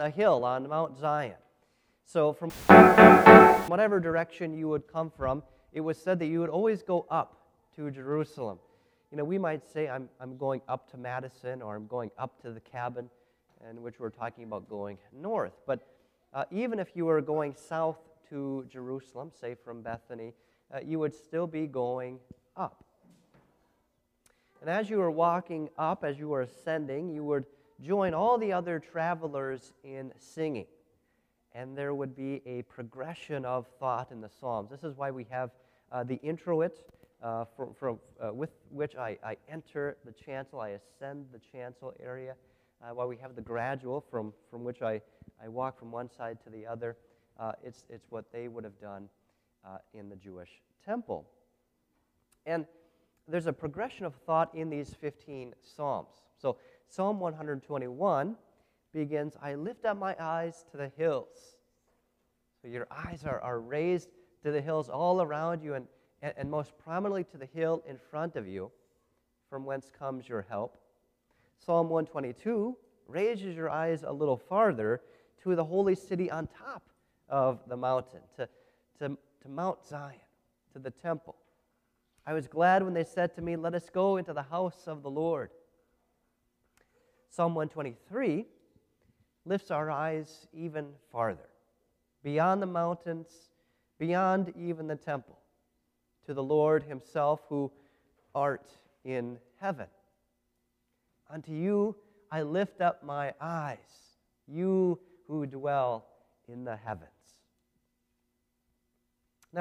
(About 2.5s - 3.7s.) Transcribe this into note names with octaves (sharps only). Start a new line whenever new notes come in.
G2 F#3 A3
G2 F#3 A3
G2 F#3 A3 F#4 A4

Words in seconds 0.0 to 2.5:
a hill on Mount Zion. So, from